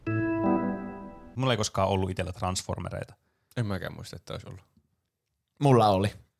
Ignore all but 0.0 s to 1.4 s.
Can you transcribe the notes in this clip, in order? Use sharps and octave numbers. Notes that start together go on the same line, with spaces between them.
A2 E4
G3 B3